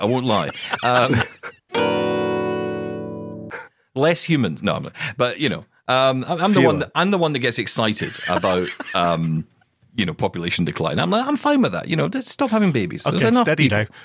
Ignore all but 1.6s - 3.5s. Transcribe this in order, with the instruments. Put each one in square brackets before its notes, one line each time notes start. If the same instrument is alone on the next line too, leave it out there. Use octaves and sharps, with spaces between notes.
[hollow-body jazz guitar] F2 A2 D3 [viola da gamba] F#4 [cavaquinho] A#4 B4